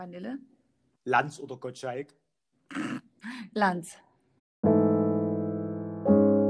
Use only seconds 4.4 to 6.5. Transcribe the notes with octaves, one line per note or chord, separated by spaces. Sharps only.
G#2 E3 A3 E4 A4
G#2 G#3 C#4 G#4 C#5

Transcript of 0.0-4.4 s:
Vanille. Lanz oder Gottschalk? Lanz.